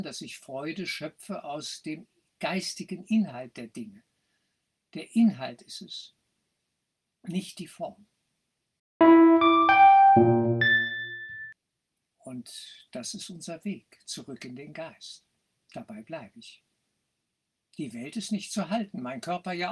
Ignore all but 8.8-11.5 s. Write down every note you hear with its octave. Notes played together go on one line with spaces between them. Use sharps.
E4
D6
G5
A#2
A6